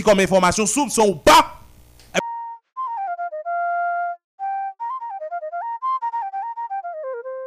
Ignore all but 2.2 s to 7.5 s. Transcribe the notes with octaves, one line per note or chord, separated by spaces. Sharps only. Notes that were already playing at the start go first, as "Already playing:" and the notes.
Already playing: A#5
C6
A#5
G5
F5
F5
D#5
F5
G5
A#5
C6
A#5
G5
D#5
F5
D#5
F5
A#5
C6
A#5
A#5
G5
G5
A#5
A#5
G5
F5
D#5
C5
A#4
C5